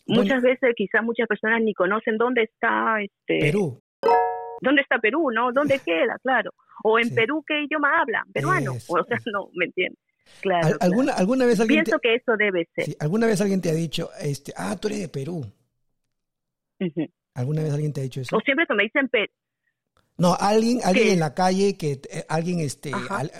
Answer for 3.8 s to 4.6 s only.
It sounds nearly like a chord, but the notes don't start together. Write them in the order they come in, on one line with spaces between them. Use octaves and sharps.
C#5 A#4 A#5 F#5 D5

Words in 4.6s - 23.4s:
dónde está Perú, ¿no? ¿Dónde queda? Claro. O en Perú qué idioma hablan, peruano. O sea, no, ¿me entiendes? Claro, ¿Alguna, alguna vez alguien Pienso que eso debe ser. ¿Alguna vez alguien te ha dicho, este, ah, tú eres de Perú? ¿Alguna vez alguien te ha dicho eso? O siempre que me dicen Perú. No, alguien, alguien en la calle que eh, alguien este